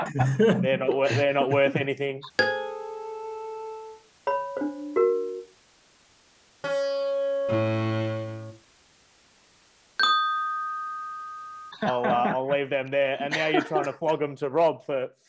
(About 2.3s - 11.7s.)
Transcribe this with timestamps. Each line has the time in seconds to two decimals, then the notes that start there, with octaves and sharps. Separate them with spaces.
2.39 G#4 A4 C5 G#6
4.27 C#5 B5
4.57 D4 C5
4.96 F#4 A#4
6.64 C#4
7.49 A2
10.00 D#6 G6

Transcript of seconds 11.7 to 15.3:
I'll uh, I'll leave them there. And now you're trying to flog them to Rob for,